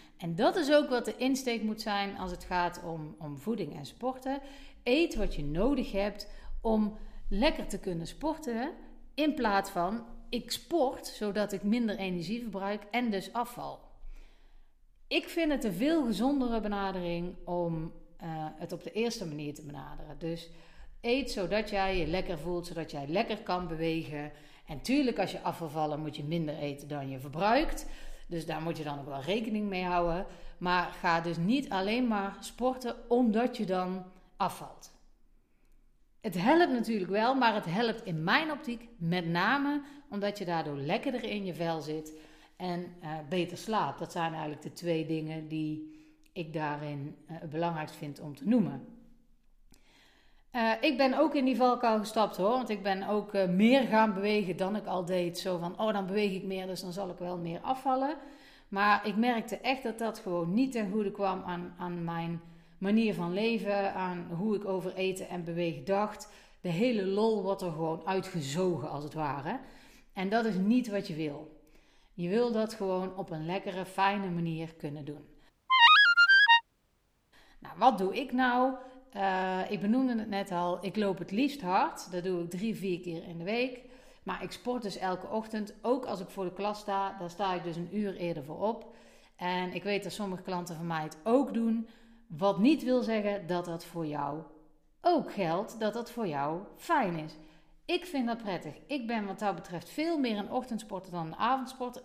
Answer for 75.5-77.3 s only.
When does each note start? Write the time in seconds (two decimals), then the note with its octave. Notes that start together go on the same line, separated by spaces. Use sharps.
75.70 C6
75.79 A#5
75.88 D#6
75.96 G#6
76.05 F6
76.16 F6
76.28 G6
76.40 G#6
76.48 A#5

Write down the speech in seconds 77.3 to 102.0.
Nou, wat doe ik nou? Uh, ik benoemde het net al, ik loop het liefst hard. Dat doe ik drie, vier keer in de week. Maar ik sport dus elke ochtend. Ook als ik voor de klas sta, daar sta ik dus een uur eerder voor op. En ik weet dat sommige klanten van mij het ook doen. Wat niet wil zeggen dat dat voor jou ook geldt, dat dat voor jou fijn is. Ik vind dat prettig. Ik ben wat dat betreft veel meer een ochtendsporter dan een avondsporter.